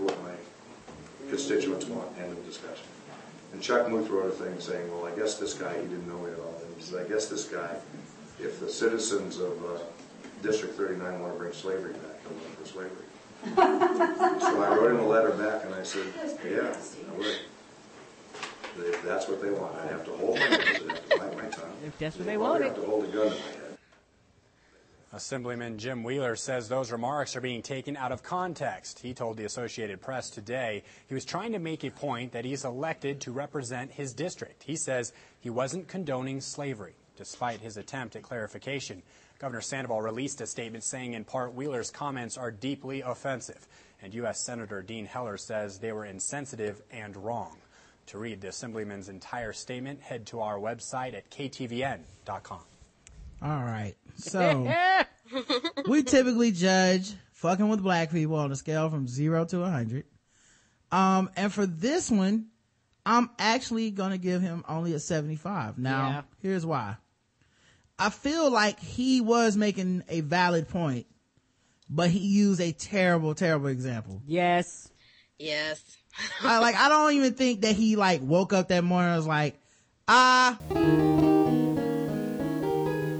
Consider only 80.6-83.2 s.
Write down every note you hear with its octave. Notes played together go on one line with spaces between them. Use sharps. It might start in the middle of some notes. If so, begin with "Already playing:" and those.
Already playing: D#2
G4
E4 G#4
D#3
D#4 G4
D#3 E4
D#4 G4
D#3 B3 D#4
B3
D#3 A#3 C#4
D#3 G#3 B3
D#3 C#4 E4
G4 A#4
D#3
G#4 B4
D#3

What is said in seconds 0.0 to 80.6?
what my constituents want, end of discussion. And Chuck Muth wrote a thing saying, well, I guess this guy, he didn't know me at all, and he said, I guess this guy, if the citizens of uh, District 39 want to bring slavery back, he'll vote for slavery. So I wrote him a letter back and I said, yeah, I would. If that's what they want, I'd have to hold my nose, I'd have to bite my tongue. If that's what They'd they probably wanted. have to hold a gun to my head. Assemblyman Jim Wheeler says those remarks are being taken out of context. He told the Associated Press today he was trying to make a point that he's elected to represent his district. He says he wasn't condoning slavery. Despite his attempt at clarification, Governor Sandoval released a statement saying in part Wheeler's comments are deeply offensive. And U.S. Senator Dean Heller says they were insensitive and wrong. To read the Assemblyman's entire statement, head to our website at ktvn.com. All right. So we typically judge fucking with black people on a scale from zero to a hundred. Um, and for this one, I'm actually going to give him only a 75. Now, Yeah. here's why. I feel like he was making a valid point, but he used a terrible, terrible example. Yes. Yes. I, like, I don't even think that he like woke up that morning and was like, I